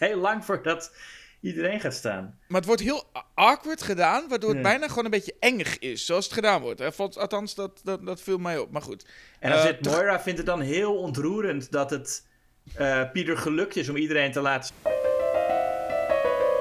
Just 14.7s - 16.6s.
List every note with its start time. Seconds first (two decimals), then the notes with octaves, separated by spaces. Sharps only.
14.86 D#5
14.89 C5 D5
15.04 C5 D5
15.19 D5 E5
15.34 D#5 F5
15.49 E5 F#5
15.89 D5 E5
16.09 C#5 D#5
16.24 B4 C#5
16.40 C5 D5